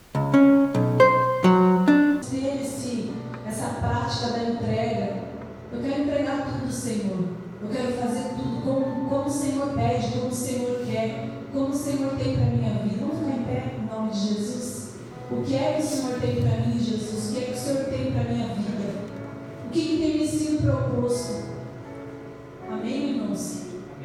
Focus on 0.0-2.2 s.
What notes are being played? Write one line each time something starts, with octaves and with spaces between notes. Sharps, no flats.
C#2
C#4
B1
C5
F#3
D4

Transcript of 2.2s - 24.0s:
ter esse, essa prática da entrega. Eu quero entregar tudo, Senhor. Eu quero fazer tudo como, como o Senhor pede, como o Senhor quer, como o Senhor tem para a minha vida. Vamos ficar em pé em nome de Jesus. O que é que o Senhor tem para mim, Jesus? O que é que o Senhor tem para a minha vida? O que, que tem me proposto. Amém, irmãos?